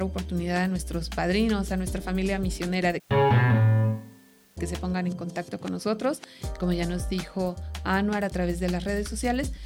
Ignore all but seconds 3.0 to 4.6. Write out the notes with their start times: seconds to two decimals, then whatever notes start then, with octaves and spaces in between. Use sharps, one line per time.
3.11 C#3
3.30 B2
3.50 A2